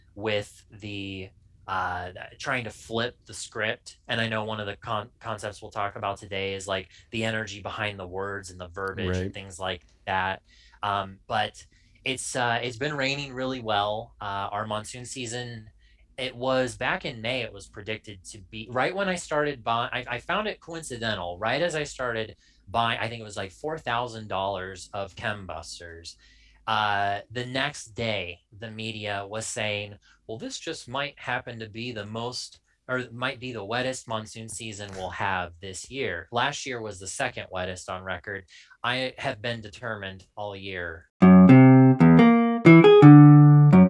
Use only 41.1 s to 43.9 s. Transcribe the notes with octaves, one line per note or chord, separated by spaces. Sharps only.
F#2
C3
E2
A#3
E3
G#4
D3
F#2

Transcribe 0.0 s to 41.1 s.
with the uh, trying to flip the script. And I know one of the con- concepts we'll talk about today is like the energy behind the words and the verbiage right. and things like that. Um, but it's uh, it's been raining really well. Uh, our monsoon season it was back in May. It was predicted to be right when I started buying. I, I found it coincidental. Right as I started buying, I think it was like four thousand dollars of chembusters. Uh, the next day, the media was saying, "Well, this just might happen to be the most." Or might be the wettest monsoon season we'll have this year. Last year was the second wettest on record. I have been determined all year.